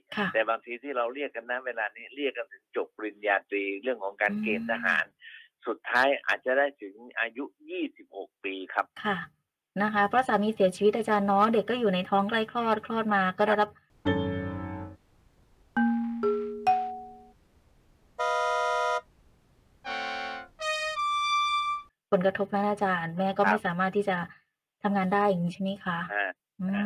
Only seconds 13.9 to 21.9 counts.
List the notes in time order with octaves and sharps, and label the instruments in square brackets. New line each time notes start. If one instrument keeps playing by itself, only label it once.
[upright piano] G#1 F#2 A4 C#5 A6 G7
[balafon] A#3
G#4
F#5
[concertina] B4 D#5 F5
[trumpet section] A3 C4 F4 C#5 F#5 G5
D#5
D6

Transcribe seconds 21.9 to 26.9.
ผลกระทบนะอาจารย์ แม่ก็ครับไม่สามารถที่จะทำงานได้อย่างนี้ใช่ไหมคะอ่าอื